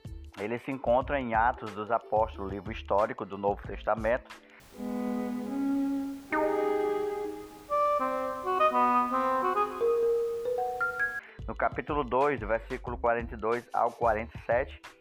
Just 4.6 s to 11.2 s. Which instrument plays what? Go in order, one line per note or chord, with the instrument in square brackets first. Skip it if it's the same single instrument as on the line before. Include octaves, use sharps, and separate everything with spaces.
[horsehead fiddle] G#3 B3
C#4
[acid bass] D#4 [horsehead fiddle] G4 G#4
[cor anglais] D5
C4
F#4
D#5
B3
C4
F#4
G#4
[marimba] A#4
A#4
B4
F#5
F6
G#6